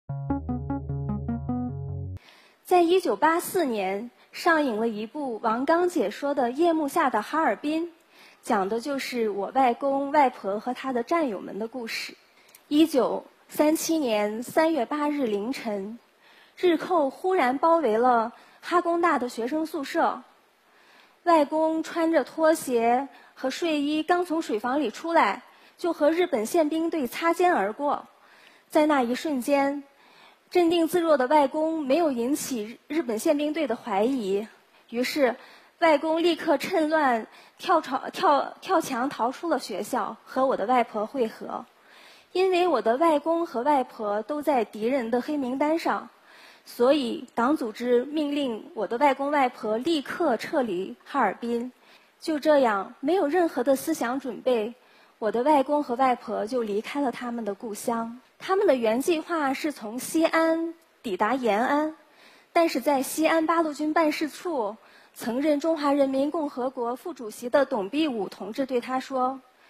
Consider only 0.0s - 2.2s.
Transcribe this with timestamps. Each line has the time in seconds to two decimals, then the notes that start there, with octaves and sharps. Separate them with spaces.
0.09 C#3
0.29 D#2 C#4
0.49 C#3 B3
0.69 D#2 C#4
0.89 C#3
1.09 D#2 G#3
1.28 C#3 A#3
1.48 F#2 B3
1.69 C#3
1.88 F#2